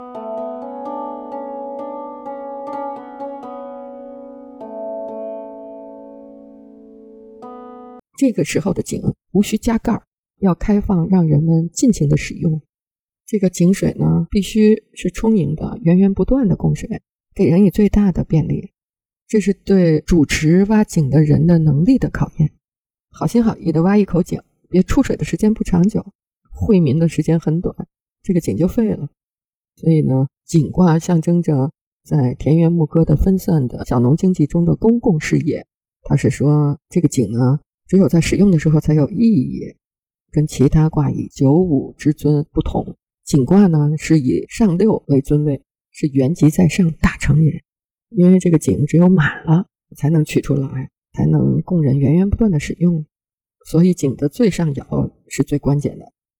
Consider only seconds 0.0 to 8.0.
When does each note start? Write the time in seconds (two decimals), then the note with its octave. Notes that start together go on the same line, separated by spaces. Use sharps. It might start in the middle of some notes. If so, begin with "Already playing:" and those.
Already playing: B3
0.15 A3
0.37 B3
0.62 C#4
0.85 D4
1.32 C#4
1.79 D4
2.26 C#4
2.67 D4
2.73 C#4
2.96 B3
3.20 C#4
3.43 B3
4.61 A3
5.08 A3
7.42 B3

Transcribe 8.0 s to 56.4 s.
这个时候的井无需加盖，要开放让人们尽情的使用。这个井水呢必须是充盈的、源源不断的供水，给人以最大的便利。这是对主持挖井的人的能力的考验。好心好意的挖一口井，别出水的时间不长久，惠民的时间很短，这个井就废了。所以呢，井卦象征着。在田园牧歌的分散的小农经济中的公共事业，他是说这个井呢，只有在使用的时候才有意义，跟其他卦以九五之尊不同。井卦呢是以上六为尊位，是元吉在上，大成也。因为这个井只有满了才能取出来，才能供人源源不断的使用，所以井的最上爻是最关键的。